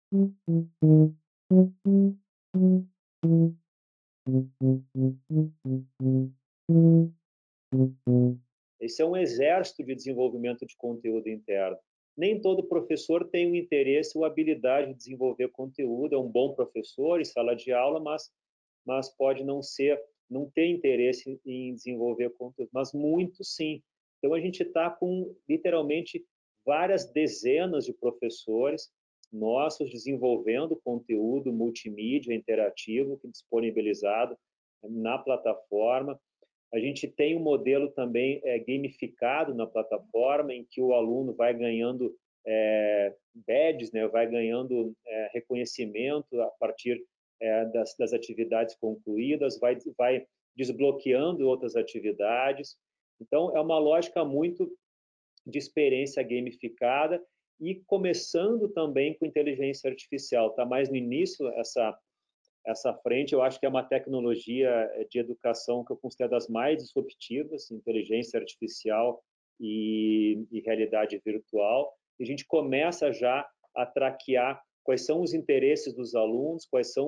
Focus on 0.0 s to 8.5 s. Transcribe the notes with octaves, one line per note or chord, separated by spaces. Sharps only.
G3
E3
D#3
F#3
G3
F#3
E3
C3
C3
C3
D#3
C3
C3
E3
C3
B2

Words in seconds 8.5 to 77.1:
Esse é um exército de desenvolvimento de conteúdo interno. Nem todo professor tem o interesse ou habilidade de desenvolver conteúdo. É um bom professor em sala de aula, mas, mas pode não ser, não ter interesse em desenvolver conteúdo. Mas muito sim então, a gente está com, literalmente, várias dezenas de professores nossos desenvolvendo conteúdo multimídia interativo é disponibilizado na plataforma. A gente tem um modelo também é, gamificado na plataforma, em que o aluno vai ganhando é, badges, né, vai ganhando é, reconhecimento a partir das, das, atividades concluídas, vai, vai desbloqueando outras atividades. Então, é uma lógica muito de experiência gamificada e começando também com inteligência artificial. Está mais no início essa, essa frente, eu acho que é uma tecnologia de educação que eu considero das mais disruptivas, inteligência artificial e, e realidade virtual. e a gente começa já a traquear quais são os interesses dos alunos, quais são